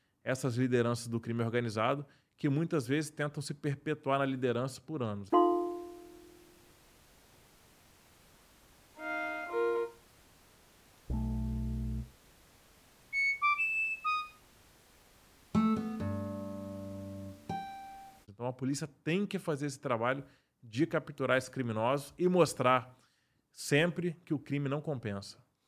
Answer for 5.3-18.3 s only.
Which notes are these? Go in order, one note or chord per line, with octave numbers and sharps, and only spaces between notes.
D#4 F4 A4 F5 C6
D#4 F5
F4 A#4
B1 A3
C#7
D6
E7
D#6
A3
B3
G2
G5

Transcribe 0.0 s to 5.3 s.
essas lideranças do crime organizado que muitas vezes tentam se perpetuar na liderança por anos.